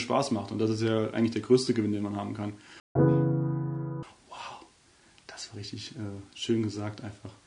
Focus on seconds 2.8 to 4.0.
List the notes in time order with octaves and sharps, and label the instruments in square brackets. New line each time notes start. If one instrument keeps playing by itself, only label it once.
[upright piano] C#3 E3 B3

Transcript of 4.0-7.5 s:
Wow, das war richtig äh, schön gesagt einfach.